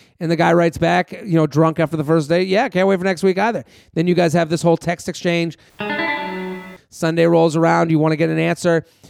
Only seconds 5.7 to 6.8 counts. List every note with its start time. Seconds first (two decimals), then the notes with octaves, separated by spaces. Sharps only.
5.80 G#3
5.90 D4
5.99 E4
6.08 D4
6.17 F#3